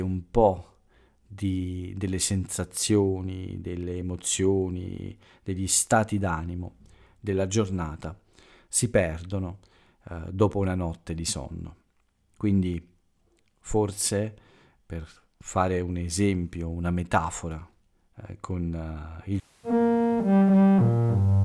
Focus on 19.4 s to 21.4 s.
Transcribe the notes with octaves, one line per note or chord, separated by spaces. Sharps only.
A#3
G3
G3
A#2
G2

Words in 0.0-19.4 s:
un po' di, delle sensazioni, delle emozioni, degli stati d'animo della giornata si perdono eh, dopo una notte di sonno. Quindi forse per fare un esempio, una metafora eh, con uh, il